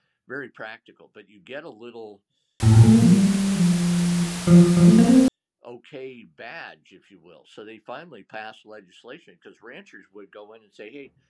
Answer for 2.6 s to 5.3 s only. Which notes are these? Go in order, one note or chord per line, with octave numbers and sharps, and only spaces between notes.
A2
A#2
A3
A#3
F3
G3
F3
F3
F3
A3
A#3
C4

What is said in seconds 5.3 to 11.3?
okay badge, if you will. So they finally passed legislation because ranchers would go in and say, "Hey,